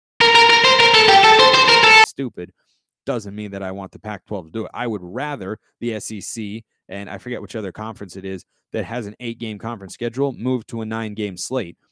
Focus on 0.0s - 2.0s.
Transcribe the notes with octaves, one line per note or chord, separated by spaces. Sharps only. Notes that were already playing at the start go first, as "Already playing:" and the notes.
A#4
A#4
A#4
C5
A#4
A4
G4
A4
C5
C5
A#4
A4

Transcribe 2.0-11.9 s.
stupid doesn't mean that I want the Pac 12 to do it. I would rather the SEC and I forget which other conference it is that has an eight game conference schedule move to a nine game slate